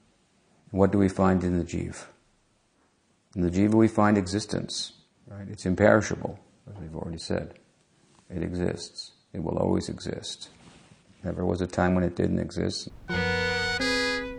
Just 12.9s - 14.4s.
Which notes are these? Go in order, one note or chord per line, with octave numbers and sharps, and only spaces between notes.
F#2 F3 B3 A#4 F#5
C4 G#4 B4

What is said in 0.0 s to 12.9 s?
What do we find in the jiva? In the jiva we find existence, right? It's imperishable, as we've already said. It exists. It will always exist. Never was a time when it didn't exist.